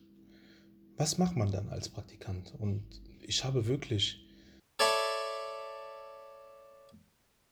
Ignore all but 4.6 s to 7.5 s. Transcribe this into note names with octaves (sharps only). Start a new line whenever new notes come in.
A4 C#5 D5 E5 A5 B5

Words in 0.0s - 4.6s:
Was macht man dann als Praktikant? Und ich habe wirklich